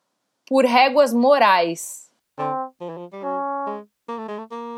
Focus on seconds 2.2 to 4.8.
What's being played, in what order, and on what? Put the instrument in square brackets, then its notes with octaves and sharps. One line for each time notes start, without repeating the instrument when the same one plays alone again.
[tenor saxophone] D3 [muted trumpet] C4
[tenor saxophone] F3
E3
F3
G3
[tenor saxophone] F#3 [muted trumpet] C#4
[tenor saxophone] G#3
A#3
A3
G#3
A3
A#3